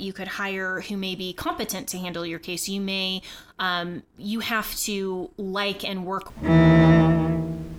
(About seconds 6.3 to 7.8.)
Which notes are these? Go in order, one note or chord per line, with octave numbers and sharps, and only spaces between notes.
D#2 E3